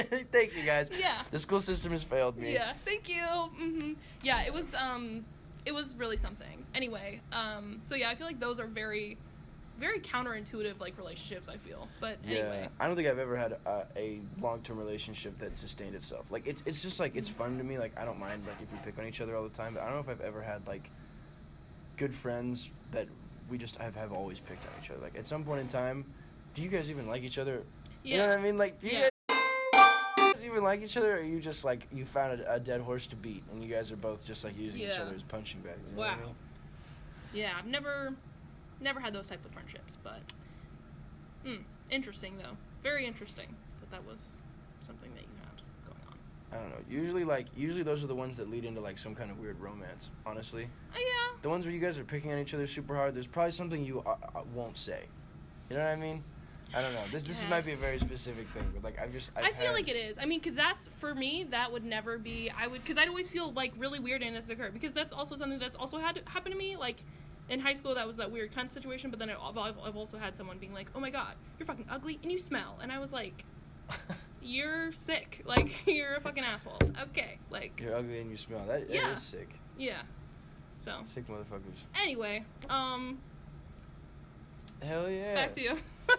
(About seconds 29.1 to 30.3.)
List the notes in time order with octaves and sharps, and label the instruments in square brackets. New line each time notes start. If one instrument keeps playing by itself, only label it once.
[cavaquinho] C5
G5 D6
G4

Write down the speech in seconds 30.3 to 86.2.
guys even like each other, or are you just like you found a, a dead horse to beat, and you guys are both just like using each other as punching bags? You know what I Wow. mean? Yeah, I've never, never had those type of friendships, but, hmm, interesting though. Very interesting that that was something that you had going on. I don't know. Usually, like usually those are the ones that lead into like some kind of weird romance. Honestly. Oh yeah. The ones where you guys are picking on each other super hard, there's probably something you uh, uh, won't say. You know what I mean? I don't know. This this might be a very specific thing, but like I've just I've i feel had- like it is. I mean, cause that's for me. That would never be. I would because I'd always feel like really weird and insecure because that's also something that's also had happened to me. Like in high school, that was that weird cunt situation. But then I've, I've also had someone being like, "Oh my god, you're fucking ugly and you smell," and I was like, "You're sick. Like you're a fucking asshole." Okay, like You're ugly and you smell. That, that Yeah. is sick. yeah. So Sick motherfuckers. anyway, um, Hell yeah. back to you.